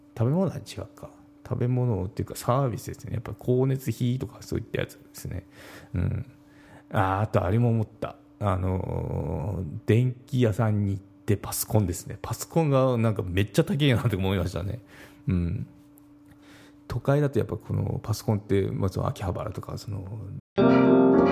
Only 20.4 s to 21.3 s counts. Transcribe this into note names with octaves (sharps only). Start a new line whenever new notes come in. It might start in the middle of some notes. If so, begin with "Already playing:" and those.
C3 F3 G3 A#3
C3 F3 A#3
F3 A#3 C#4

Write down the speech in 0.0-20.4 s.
食べ物は違うか。食べ物っていうかサービスですね。やっぱ光熱費とかそういったやつですね。うん。ああとあれも思った。あの電気屋さんに行って、パソコンですね。パソコンがなんかめっちゃ高いなって思いましたね。うん。都会だとやっぱこのパソコンってまず秋葉原とかその